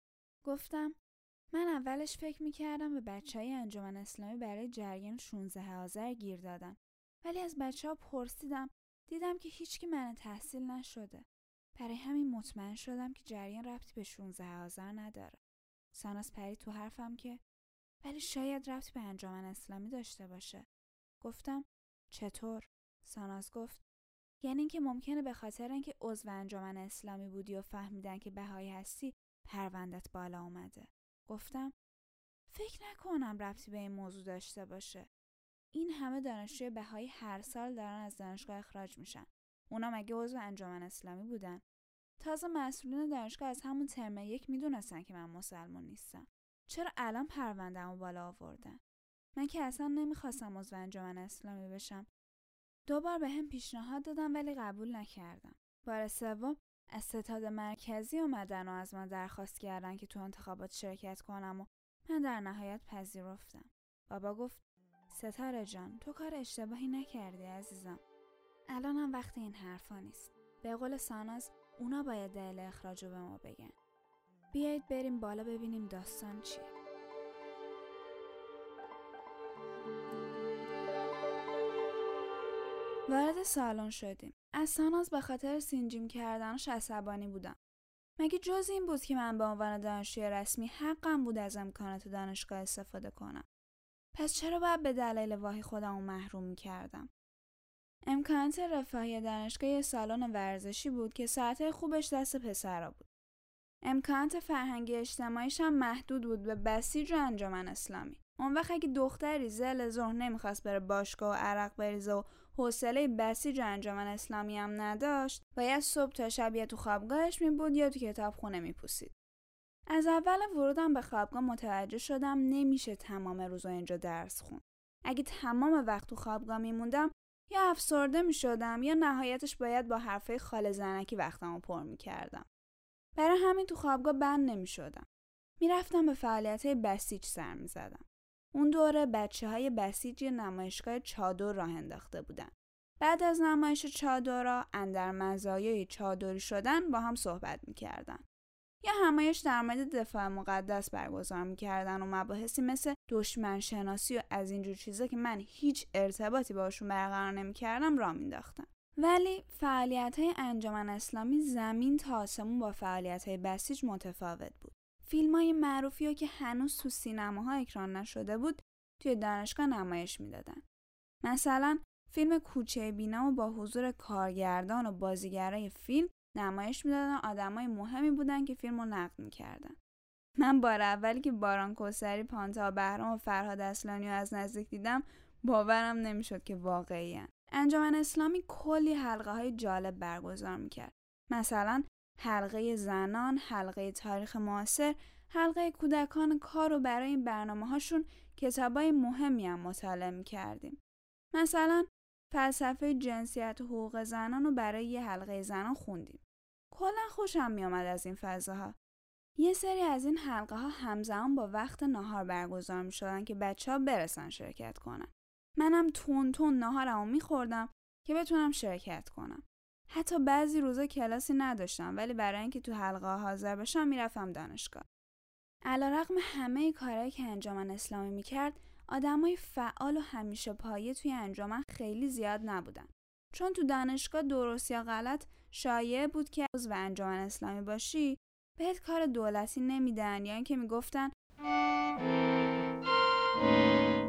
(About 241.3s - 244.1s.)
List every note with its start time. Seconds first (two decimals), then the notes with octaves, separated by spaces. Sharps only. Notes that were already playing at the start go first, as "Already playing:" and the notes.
241.42 D4 F#5
241.98 E3 C4 A4 A#4
242.85 A#4 C5 C6 F6
243.37 D#2 A2 C#4 D#4 B4 C6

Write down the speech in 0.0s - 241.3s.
گفتم من اولش فکر می‌کردم به بچه های انجمن اسلامی برای جریان 16 آذر گیر دادن ولی از بچه ها پرسیدم دیدم که هیچکی من تحصیل نشده. برای همین مطمئن شدم که جریان ربطی به 16 آذر نداره. ساناس پری تو حرفم که ولی شاید ربطی به انجمن اسلامی داشته باشه. گفتم چطور؟ ساناس گفت یعنی اینکه ممکنه به خاطر اینکه عضو انجمن اسلامی بودی و فهمیدن که بهایی هستی پروندت بالا اومده. گفتم فکر نکنم ربطی به این موضوع داشته باشه. این همه دانشجوی بهایی هر سال دارن از دانشگاه اخراج میشن. اونا مگه عضو انجمن اسلامی بودن؟ تازه مسئولین دانشگاه از همون ترم یک می‌دونستن که من مسلمان نیستم. چرا الان پروندهمو بالا آوردن؟ من که اصلا نمی‌خواستم عضو انجمن اسلامی بشم. دوبار به هم پیشنهاد دادم ولی قبول نکردم. بار سوم از ستاد مرکزی اومدن و از من درخواست کردن که تو انتخابات شرکت کنم و من در نهایت پذیرفتم. بابا گفت ستاره جان تو کار اشتباهی نکردی عزیزم. الان هم وقت این حرفا نیست. به قول ساناز اونا باید دلیل اخراج به ما بگن. بیایید بریم بالا ببینیم داستان چیه. وارد سالن شدیم. از ساناز به خاطر سینجیم کردنش عصبانی بودم. مگه جز این بود که من به عنوان دانشجوی رسمی حقم بود از امکانات دانشگاه استفاده کنم. پس چرا باید به دلیل واهی خودم محروم کردم؟ امکانات رفاهی دانشگاه یه سالن ورزشی بود که ساعت خوبش دست پسرا بود. امکانات فرهنگی اجتماعیش هم محدود بود به بسیج و انجمن اسلامی. اون وقت اگه دختری زل ظهر نمی‌خواست بره باشگاه و عرق بریزه و حوصله بسیج انجمن اسلامی هم نداشت باید صبح تا شب یا تو خوابگاهش میبود یا تو کتاب خونه میپوسید. از اول ورودم به خوابگاه متوجه شدم نمیشه تمام روزا اینجا درس خون. اگه تمام وقت تو خوابگاه میموندم یا افسرده می‌شدم یا نهایتش باید با حرفای خال زنکی وقتمو پر می‌کردم. برای همین تو خوابگاه بند نمی‌شدم. می‌رفتم به فعالیت بسیج سر می‌زدم. اون دوره بچه های بسیج نمایشگاه چادر راه انداخته بودن. بعد از نمایش چادرها اندر مزایای چادری شدن با هم صحبت می‌کردن. یا همایش در مورد دفاع مقدس برگزار می‌کردن و مباحثی مثل دشمن شناسی و از اینجور چیزا که من هیچ ارتباطی باشون برقرار نمی‌کردم را مینداختن. ولی فعالیت های انجمن اسلامی زمین تا آسمون با فعالیت های بسیج متفاوت بود. فیلم های معروفی که هنوز تو سینماها اکران نشده بود توی دانشگاه نمایش می‌دادن. مثلا فیلم کوچه بینا و با حضور کارگردان و بازیگرای فیلم نمایش می‌دادن آدمای مهمی بودن که فیلم رو نقد می‌کردن. من بار اولی که باران کوسری، پانتا بهرام و فرهاد اصلانی رو از نزدیک دیدم باورم نمی‌شد که واقعی انجمن اسلامی کلی حلقه های جالب برگزار می‌کرد. مثلا حلقه زنان، حلقه تاریخ معاصر، حلقه کودکان کار رو برای این برنامه هاشون کتابای مهمی هم مطالعه می کردیم. مثلا فلسفه جنسیت و حقوق زنان رو برای یه حلقه زنان خوندیم. کلا خوشم می آمد از این فضاها. یه سری از این حلقه ها همزمان با وقت نهار برگزار می شدن که بچه ها برسن شرکت کنن. منم تون تون ناهارمو می خوردم که بتونم شرکت کنم. حتی بعضی روزا کلاسی نداشتم ولی برای اینکه تو حلقه حاضر بشم می‌رفتم دانشگاه. علیرغم همه کارهایی که انجمن اسلامی می‌کرد آدمای فعال و همیشه پایه توی انجمن خیلی زیاد نبودن. چون تو دانشگاه درست یا غلط شایع بود که عضو انجمن اسلامی باشی بهت کار دولتی نمیدن یا اینکه می‌گفتن